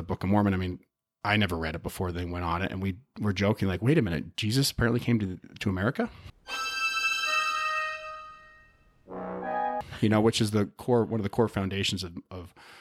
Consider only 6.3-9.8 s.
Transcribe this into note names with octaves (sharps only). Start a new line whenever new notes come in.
E6 G6
D#5
B1 F#2
B3 D#5 G5 G#5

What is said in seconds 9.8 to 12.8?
you know, which is the core, one of the core foundations of, of,